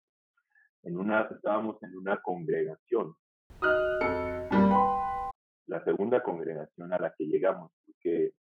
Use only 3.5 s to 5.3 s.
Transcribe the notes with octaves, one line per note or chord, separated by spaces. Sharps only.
F#4 D#5 D#6 F6 F#6
F2 A4 C#7
F2 G3 A#3
B4 G5 B5 C6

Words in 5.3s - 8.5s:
la segunda congregación a la que llegamos, porque